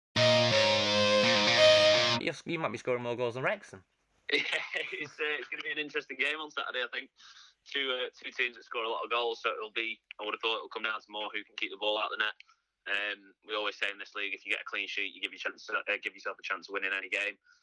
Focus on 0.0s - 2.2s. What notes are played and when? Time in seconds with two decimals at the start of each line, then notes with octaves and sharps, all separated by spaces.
0.17 A#2 D#5
0.52 G#2 C#5
0.88 C5
1.23 A#2
1.35 G#2
1.47 A#2
1.58 G#2 D#5
1.94 A#2